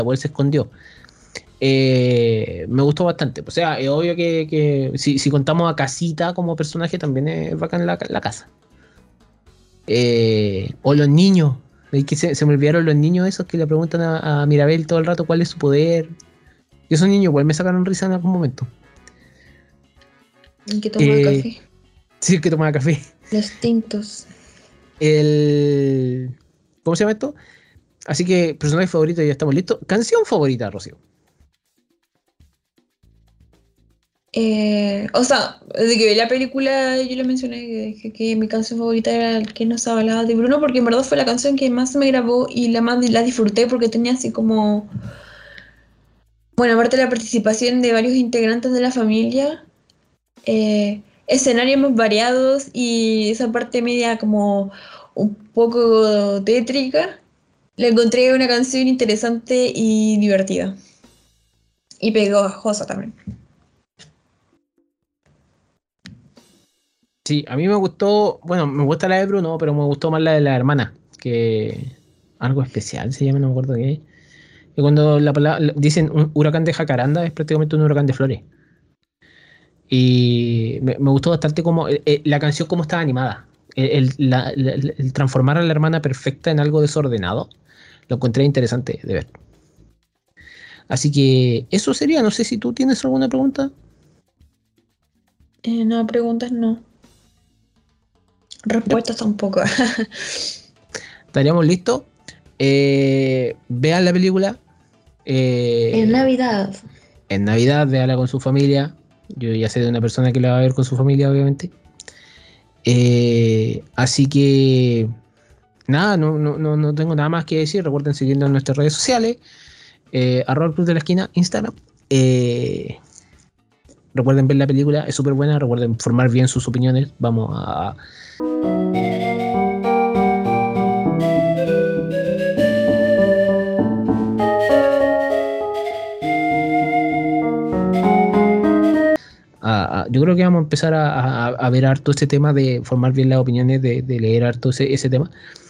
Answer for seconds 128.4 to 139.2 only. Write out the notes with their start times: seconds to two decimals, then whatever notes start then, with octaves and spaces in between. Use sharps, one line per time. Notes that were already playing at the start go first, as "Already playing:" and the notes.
Already playing: B3 D#4
128.63 F#3 E5
128.93 A#2 F#5
129.02 F5
129.11 E5
129.20 A#3 F5
129.39 F#5
129.54 G3
129.84 A#3 G5
130.14 G3 F#5
130.44 A#2 G5
130.75 G3 F#5
131.06 E3
131.21 E5
131.36 E3
131.56 C5
131.66 G3 B4
131.97 E3
132.11 C#5
132.24 G3 C5
132.37 C#5
132.57 A2 D5
132.88 A2
133.18 G3
133.48 G3
133.79 A2
134.08 A2
134.39 G#4 D#5
134.59 D#5
134.69 C#4 D5
134.82 C#5
134.90 D5
135.00 C#4 D#5
135.19 D#5
135.30 G#4 E5
135.61 G#4
135.75 E5
135.84 F5
135.91 G#4 E5
136.21 D#3 F5
136.51 D#3
136.81 D#3
137.12 D#3
137.42 A#3
137.72 F#3
137.94 F5
138.03 G#3 F#5
138.33 G#3 F5
138.63 D#4 E5
138.82 E5
138.93 D#4 D#5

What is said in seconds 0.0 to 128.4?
pues él se escondió. Eh, me gustó bastante. O sea, es obvio que, que si, si contamos a Casita como personaje, también es bacán la, la casa. Eh, o los niños. Que se, se me olvidaron los niños esos que le preguntan a, a Mirabel todo el rato cuál es su poder. Y esos niños igual me sacaron risa en algún momento. En que toma Eh, café. Sí, que tomaba café. Los tintos. El. ¿Cómo se llama esto? Así que, personaje favorito, ya estamos listos. Canción favorita, Rocío. Eh, o sea, desde que vi la película yo le mencioné que, que- mi canción favorita era el que nos hablaba de Bruno porque en verdad fue la canción que más me grabó y la más la disfruté porque tenía así como bueno, aparte de la participación de varios integrantes de la familia, eh, escenarios más variados y esa parte media como un poco tétrica, le encontré una canción interesante y divertida. Y pegajosa también. Sí, a mí me gustó, bueno, me gusta la de Bruno, pero me gustó más la de la hermana, que algo especial se llama, no me acuerdo qué. Que cuando la palabra, dicen un huracán de jacaranda es prácticamente un huracán de flores. Y me, gustó bastante como eh, eh, la canción como estaba animada. El transformar a la hermana perfecta en algo desordenado, lo encontré interesante de ver. Así que eso sería, no sé si tú tienes alguna pregunta. Eh, no, preguntas no. Respuestas tampoco. estaríamos listos. Eh, vean la película. Eh, en Navidad. en Navidad, véala con su familia. Yo ya sé de una persona que la va a ver con su familia, obviamente. Eh, así que nada, no, no, no, no tengo nada más que decir. Recuerden seguirnos en nuestras redes sociales. Eh, arroba Club de la Esquina, Instagram. Eh, recuerden ver la película, es súper buena. Recuerden formar bien sus opiniones. Vamos a,